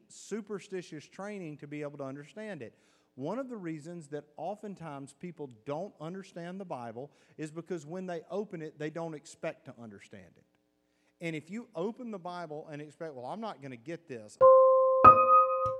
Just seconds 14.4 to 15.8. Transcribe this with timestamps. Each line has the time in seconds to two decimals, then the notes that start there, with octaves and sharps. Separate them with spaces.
14.41 C5 C6
15.04 D#6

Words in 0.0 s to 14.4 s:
superstitious training to be able to understand it. One of the reasons that oftentimes people don't understand the Bible is because when they open it, they don't expect to understand it. And if you open the Bible and expect, well, I'm not going to get this,